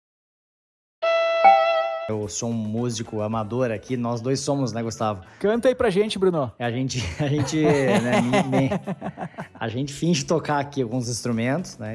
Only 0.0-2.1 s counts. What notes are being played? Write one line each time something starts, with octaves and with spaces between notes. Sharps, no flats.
E5
G5